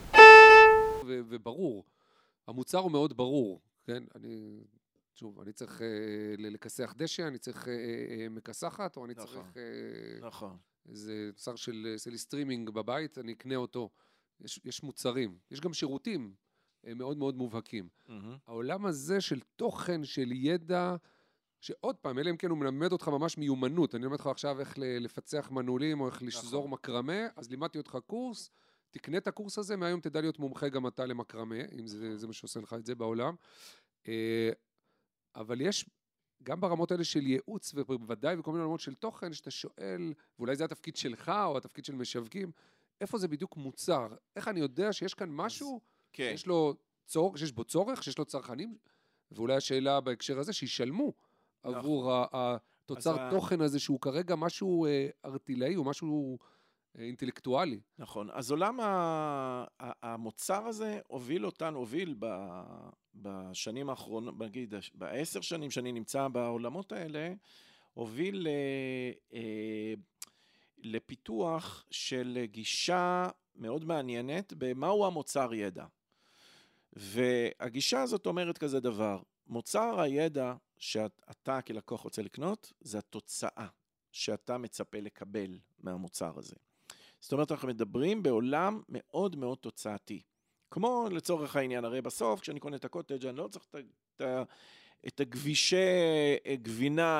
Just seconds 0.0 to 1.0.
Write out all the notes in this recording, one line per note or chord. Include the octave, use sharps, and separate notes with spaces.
A4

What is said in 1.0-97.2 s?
ו- וברור. המוצר הוא מאוד ברור, כן? אני, שוב, אני צריך אה, לכסח דשא, אני צריך אה, אה, מכסחת, או אני נכון, צריך... אה, נכון. איזה שר של, עושה לי סטרימינג בבית, אני אקנה אותו. יש, יש מוצרים, יש גם שירותים אה, מאוד מאוד מובהקים. Mm-hmm. העולם הזה של תוכן, של ידע, שעוד פעם, אלא אם כן הוא מלמד אותך ממש מיומנות. אני אלמד אותך עכשיו איך לפצח מנעולים, או איך לשזור נכון. מקרמה, אז לימדתי אותך קורס, תקנה את הקורס הזה, מהיום תדע להיות מומחה גם אתה למקרמה, אם זה, זה מה שעושה לך את זה בעולם. אה, אבל יש, גם ברמות האלה של ייעוץ, ובוודאי בכל מיני עולמות של תוכן, שאתה שואל, ואולי זה התפקיד שלך, או התפקיד של משווקים, איפה זה בדיוק מוצר? איך אני יודע שיש כאן משהו כן. שיש לו צור, שיש בו צורך, שיש לו צרכנים, ואולי השאלה בהקשר הזה, שישלמו עבור התוצר אז תוכן הזה, שהוא כרגע משהו אה, ארטילאי, או משהו אה, אינטלקטואלי. נכון. אז עולם המוצר הזה הוביל אותנו, הוביל בשנים האחרונות, נגיד, בעשר שנים שאני נמצא בעולמות האלה, הוביל אה, לפיתוח של גישה מאוד מעניינת במהו המוצר ידע. והגישה הזאת אומרת כזה דבר, מוצר הידע שאתה כלקוח רוצה לקנות, זה התוצאה שאתה מצפה לקבל מהמוצר הזה. זאת אומרת, אנחנו מדברים בעולם מאוד מאוד תוצאתי. כמו לצורך העניין, הרי בסוף, כשאני קונה את הקוטג', אני לא צריך את, את, את הגבישי גבינה